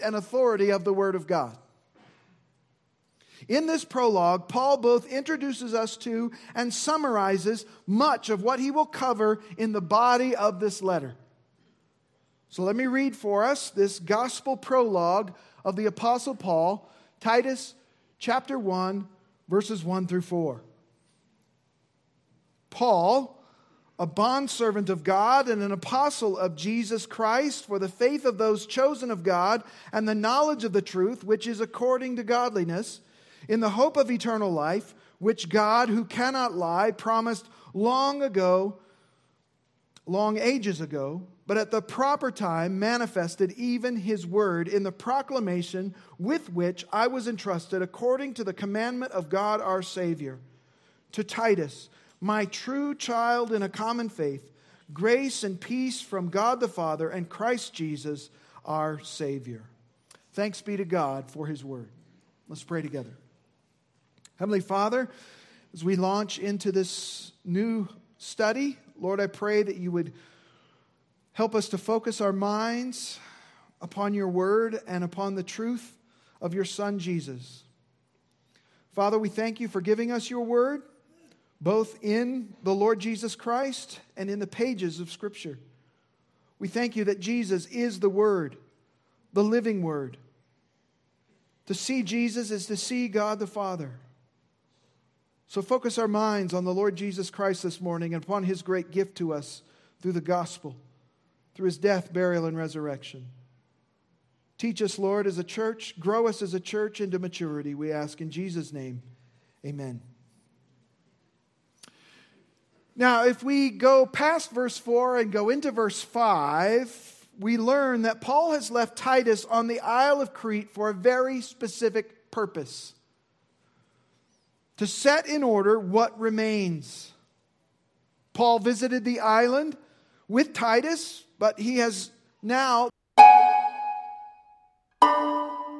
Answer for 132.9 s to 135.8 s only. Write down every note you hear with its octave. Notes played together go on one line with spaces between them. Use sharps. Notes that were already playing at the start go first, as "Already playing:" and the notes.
F#5 G#5
D4 B5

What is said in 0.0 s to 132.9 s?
and authority of the Word of God. In this prologue, Paul both introduces us to and summarizes much of what he will cover in the body of this letter. So let me read for us this gospel prologue of the Apostle Paul, Titus chapter 1, verses 1 through 4. Paul, a bondservant of God and an apostle of Jesus Christ, for the faith of those chosen of God and the knowledge of the truth, which is according to godliness in the hope of eternal life, which God, who cannot lie, promised long ago, long ages ago, but at the proper time manifested even his word in the proclamation with which I was entrusted according to the commandment of God our Savior. To Titus, my true child in a common faith, grace and peace from God the Father and Christ Jesus our Savior. Thanks be to God for his word. Let's pray together. Heavenly Father, as we launch into this new study, Lord, I pray that you would help us to focus our minds upon your word and upon the truth of your Son, Jesus. Father, we thank you for giving us your word, both in the Lord Jesus Christ and in the pages of Scripture. We thank you that Jesus is the Word, the living Word. To see Jesus is to see God the Father. So focus our minds on the Lord Jesus Christ this morning and upon his great gift to us through the gospel, through his death, burial, and resurrection. Teach us, Lord, as a church. Grow us as a church into maturity, we ask in Jesus' name. Amen. Now, if we go past verse 4 and go into verse 5, we learn that Paul has left Titus on the Isle of Crete for a very specific purpose to set in order what remains. Paul visited the island with Titus, but he has now